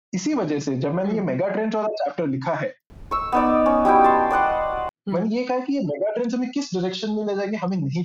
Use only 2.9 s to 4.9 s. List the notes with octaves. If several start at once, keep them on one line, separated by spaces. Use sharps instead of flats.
C#6 E6
B3 D#4 D5
C#4
G3 E4 F#4 G5
A5 C6
D5 D#5 F#5 C6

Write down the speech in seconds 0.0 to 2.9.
इसी वजह से जब मैंने ये मेगा ट्रेंड वाला चैप्टर लिखा है